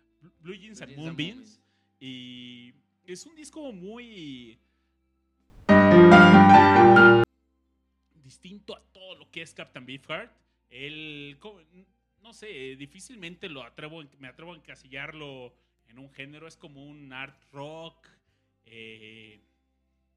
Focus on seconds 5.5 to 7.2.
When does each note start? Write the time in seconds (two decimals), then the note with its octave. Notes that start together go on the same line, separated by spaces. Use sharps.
5.69 G2 D#5
5.91 F3
6.11 G2 F5
6.33 G2 G5
6.49 G5
6.54 G3 A5
6.75 A#2 G5
6.96 A#2 F6